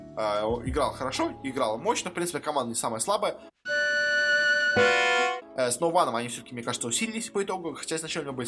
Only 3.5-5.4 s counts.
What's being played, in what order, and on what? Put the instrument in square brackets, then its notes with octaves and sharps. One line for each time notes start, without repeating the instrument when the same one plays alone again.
[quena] D5 [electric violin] F#6
[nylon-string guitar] B3 [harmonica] F4 F#4